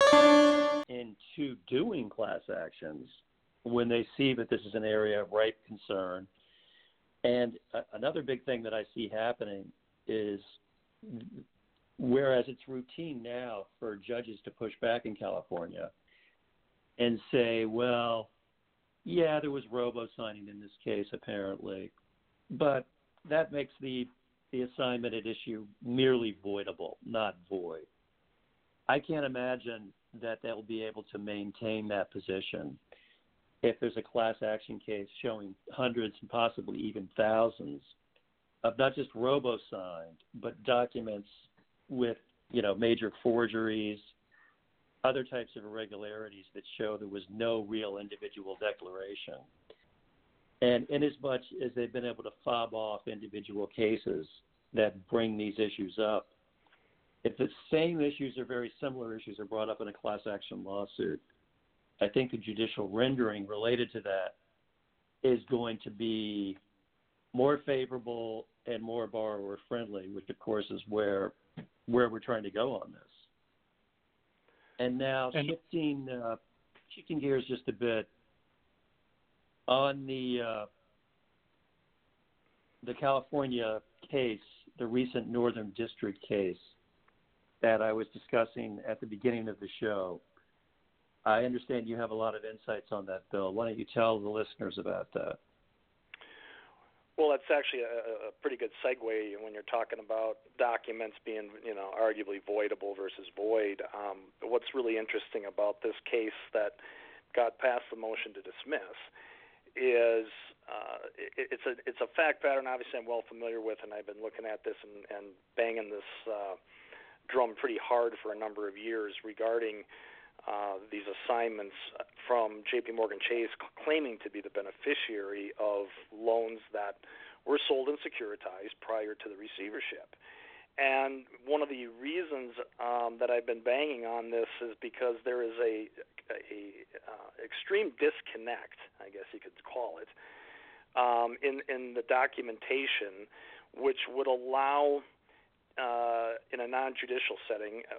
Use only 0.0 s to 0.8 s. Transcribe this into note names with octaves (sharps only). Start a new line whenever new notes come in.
C#5
D5
D4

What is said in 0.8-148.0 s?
into doing class actions when they see that this is an area of ripe concern. And uh, another big thing that I see happening is whereas it's routine now for judges to push back in California and say, well, yeah, there was robo signing in this case apparently, but that makes the the assignment at issue merely voidable, not void. I can't imagine that they'll be able to maintain that position if there's a class action case showing hundreds and possibly even thousands of not just robo signed, but documents with you know major forgeries, other types of irregularities that show there was no real individual declaration. And in as much as they've been able to fob off individual cases that bring these issues up, if the same issues or very similar issues are brought up in a class action lawsuit, I think the judicial rendering related to that is going to be more favorable and more borrower friendly, which of course is where where we're trying to go on this. And now and, shifting uh, shifting gears just a bit on the uh, the California case, the recent Northern District case that I was discussing at the beginning of the show. I understand you have a lot of insights on that, Bill. Why don't you tell the listeners about that? Well, that's actually a, a pretty good segue when you're talking about documents being, you know, arguably voidable versus void. Um, what's really interesting about this case that got past the motion to dismiss is uh, it, it's a it's a fact pattern. Obviously, I'm well familiar with, and I've been looking at this and, and banging this uh, drum pretty hard for a number of years regarding uh, these assignments from J.P. Morgan Chase claiming to be the beneficiary of loans that were sold and securitized prior to the receivership. And one of the reasons um, that I've been banging on this is because there is a, a uh, extreme disconnect, I guess you could call it, um, in in the documentation, which would allow uh, in a non-judicial setting